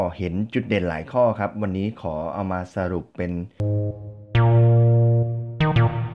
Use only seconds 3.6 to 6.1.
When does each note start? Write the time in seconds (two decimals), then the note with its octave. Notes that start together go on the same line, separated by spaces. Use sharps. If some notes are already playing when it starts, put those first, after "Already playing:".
Already playing: G#2
4.35 A#2
5.60 D#3
5.76 A#2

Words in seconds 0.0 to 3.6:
เห็นจุดเด่นหลายข้อครับ วันนี้ขอเอามาสรุปเป็น